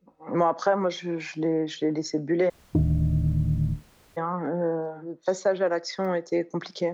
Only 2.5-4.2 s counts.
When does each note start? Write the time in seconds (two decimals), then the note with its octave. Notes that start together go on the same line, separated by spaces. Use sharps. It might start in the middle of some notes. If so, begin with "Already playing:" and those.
2.75 D1 D2 D#3 D4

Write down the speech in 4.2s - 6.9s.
Hein. Euh, le passage à l'action était compliqué.